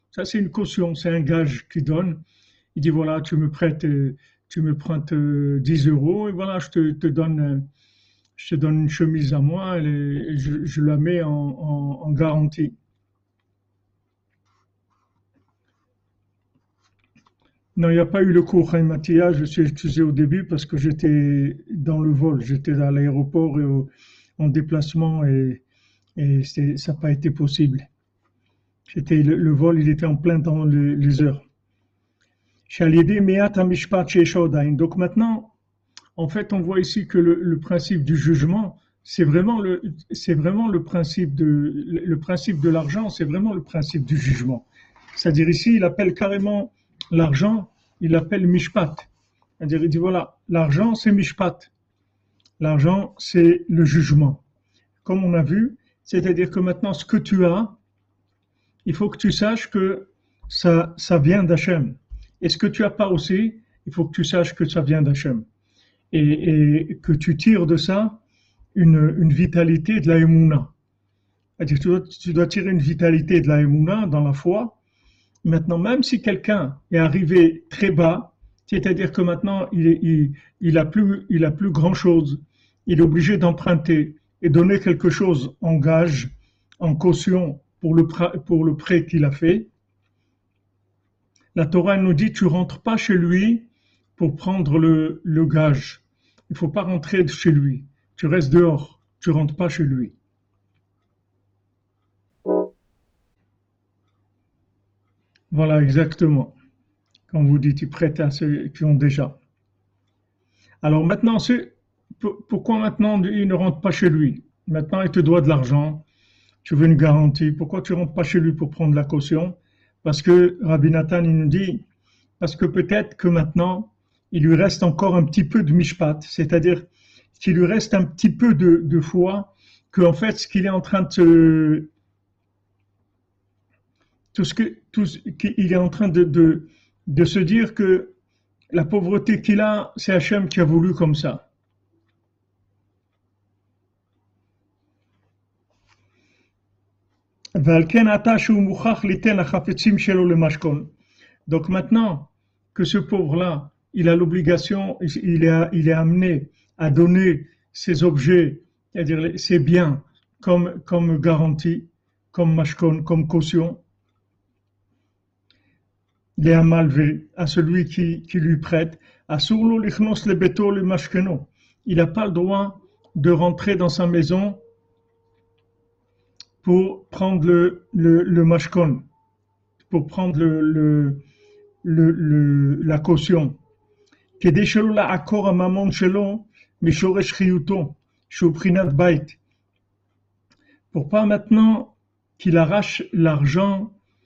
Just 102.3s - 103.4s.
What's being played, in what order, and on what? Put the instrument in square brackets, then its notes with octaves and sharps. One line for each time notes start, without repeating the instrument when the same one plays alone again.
[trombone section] F#3 D#4 G#4 B4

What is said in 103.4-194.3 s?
Voilà, exactement. Comme vous dites, tu prêtes à ceux qui ont déjà. Alors maintenant, pourquoi maintenant il ne rentre pas chez lui? Maintenant, il te doit de l'argent. Tu veux une garantie. Pourquoi tu rentres pas chez lui pour prendre la caution? Parce que Rabbi Nathan, nous dit, parce que peut-être que maintenant, il lui reste encore un petit peu de mishpat, c'est-à-dire qu'il lui reste un petit peu de, foi, que en fait, ce qu'il est en train de tout ce qu'il est en train de, de se dire que la pauvreté qu'il a, c'est Hachem qui a voulu comme ça. Donc maintenant que ce pauvre-là, il a l'obligation, il est, il est amené à donner ses objets, c'est-à-dire ses biens, comme, comme garantie, comme mashkon, comme caution, les malvé à celui qui, qui lui prête, à lichnos le beto le mashkeno. Il n'a pas le droit de rentrer dans sa maison pour prendre le, le, le pour prendre le, le, le, la caution. כדי שלא לעקור הממון שלו משורש חיותו, שהוא בחינת Pour pas maintenant qu'il arrache l'argent